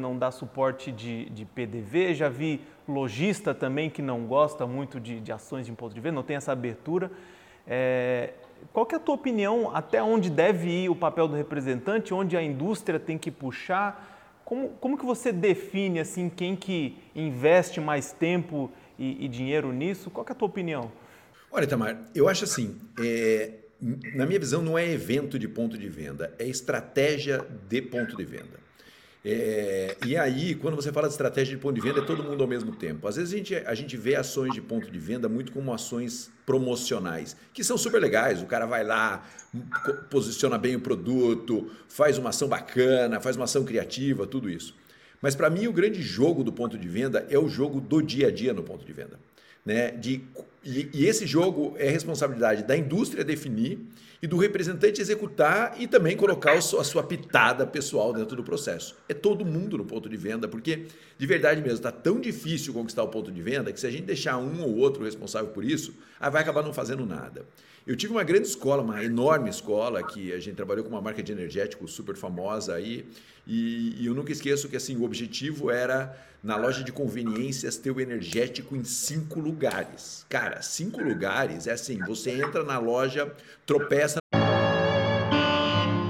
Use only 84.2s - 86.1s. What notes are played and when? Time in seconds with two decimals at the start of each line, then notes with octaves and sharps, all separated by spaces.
84.33 A1 F#2 A3 C#5
85.32 D4 A5 C6
85.70 G#2 F3